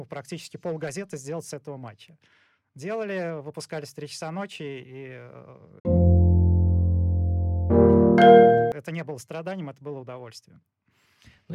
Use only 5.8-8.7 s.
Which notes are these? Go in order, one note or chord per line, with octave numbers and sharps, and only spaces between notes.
F1 F3
A#2 D#3 G3
A#4 F5 G6